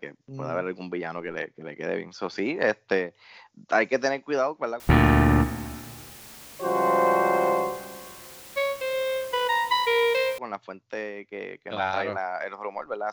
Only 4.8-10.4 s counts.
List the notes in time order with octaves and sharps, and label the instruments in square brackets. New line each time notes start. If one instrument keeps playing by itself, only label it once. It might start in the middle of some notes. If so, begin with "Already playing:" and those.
[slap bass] D2 A#2
[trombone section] C#2 F3 G3 F#4 C5
[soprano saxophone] C#5
C5
B4
A#5
B5
A#4
C5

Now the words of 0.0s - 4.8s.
Que pueda Mm. haber algún villano que le, que le quede bien. Eso sí, este, hay que tener cuidado, ¿verdad?